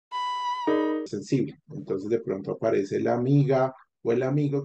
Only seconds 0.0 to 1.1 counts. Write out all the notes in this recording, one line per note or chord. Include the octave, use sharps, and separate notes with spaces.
B5
D#4 G#4 A#4 D5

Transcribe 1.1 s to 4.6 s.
sensible. Entonces de pronto aparece la amiga o el amigo